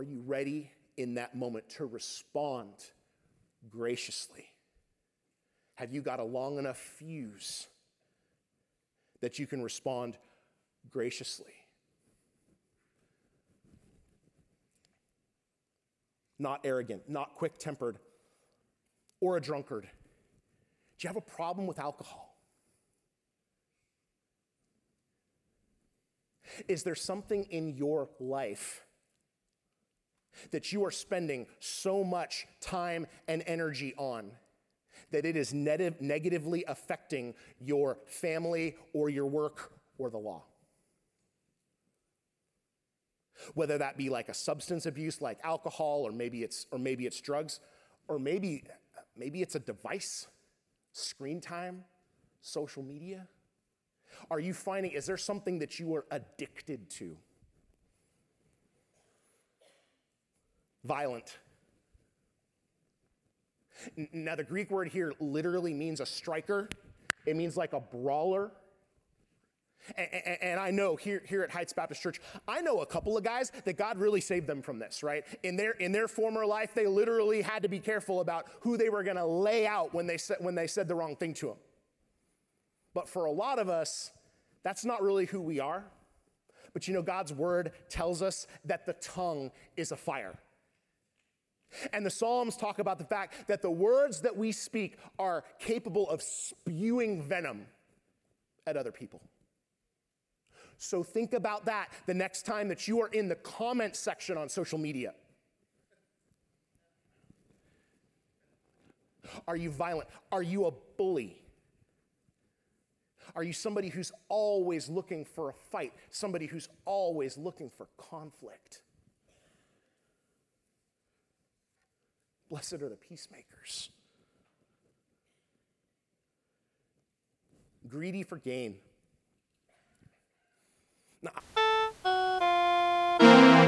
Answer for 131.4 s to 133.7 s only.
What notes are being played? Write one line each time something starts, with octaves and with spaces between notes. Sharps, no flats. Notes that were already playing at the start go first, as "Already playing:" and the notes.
A4
F#4
F4
E3 A#3 C4 A#4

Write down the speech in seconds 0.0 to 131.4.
you ready in that moment to respond graciously? Have you got a long enough fuse that you can respond graciously? not arrogant, not quick tempered, or a drunkard? Do you have a problem with alcohol? Is there something in your life that you are spending so much time and energy on that it is negatively affecting your family or your work or the law? Whether that be like a substance abuse like alcohol or maybe it's or maybe it's drugs or maybe maybe it's a device, screen time, social media. Are you finding is there something that you are addicted to? Violent. Now, the Greek word here literally means a striker. it means like a brawler. And, I know here, here at Heights Baptist Church, I know a couple of guys that God really saved them from this, right? In their, in their former life, they literally had to be careful about who they were going to lay out when they, said, when they said the wrong thing to them. But for a lot of us, that's not really who we are. But you know, God's word tells us that the tongue is a fire. And the Psalms talk about the fact that the words that we speak are capable of spewing venom at other people. So think about that the next time that you are in the comment section on social media. Are you violent? Are you a bully? Are you somebody who's always looking for a fight? Somebody who's always looking for conflict? Blessed are the peacemakers. Greedy for gain. Now,